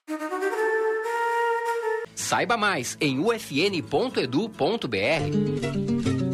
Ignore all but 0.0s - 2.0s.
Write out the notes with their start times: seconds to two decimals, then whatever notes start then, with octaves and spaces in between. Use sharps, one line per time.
0.08 D#4
0.19 D#4
0.30 F#4
0.40 G4
0.51 A#4
0.56 A4
1.03 A#4
1.66 A#4
1.82 A4